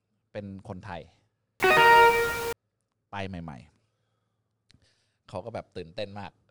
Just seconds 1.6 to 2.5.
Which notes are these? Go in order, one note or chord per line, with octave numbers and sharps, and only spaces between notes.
F#4
D#5
A#4